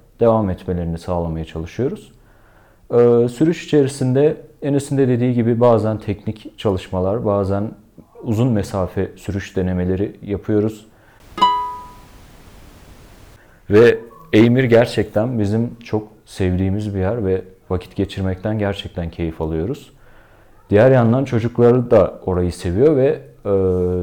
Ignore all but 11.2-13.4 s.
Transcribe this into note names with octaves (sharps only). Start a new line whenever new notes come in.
G#4 B5